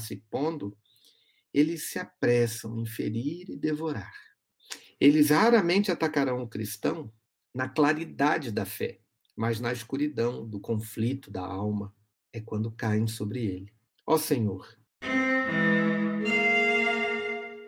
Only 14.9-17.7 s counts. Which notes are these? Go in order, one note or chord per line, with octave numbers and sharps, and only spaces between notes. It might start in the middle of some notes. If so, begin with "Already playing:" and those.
C4
E3 G#3
A#3 G#4 F5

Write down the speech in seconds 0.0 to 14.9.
se pondo, eles se apressam em ferir e devorar. Eles raramente atacarão o cristão na claridade da fé, mas na escuridão do conflito da alma, é quando caem sobre ele. Ó Senhor,